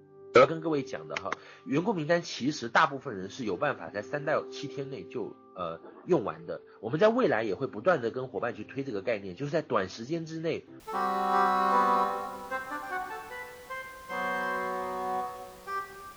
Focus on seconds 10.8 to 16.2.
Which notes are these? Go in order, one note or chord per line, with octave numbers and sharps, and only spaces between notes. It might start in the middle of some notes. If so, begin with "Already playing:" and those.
A4
G3 C4 F#4 G4
G4
B3 B4
C4 C5
D4 D5
G5
F#4 F#5
A4 A5
B4 B5
C5 C6
F#3 B3 F#4 C5 C6
G4 G5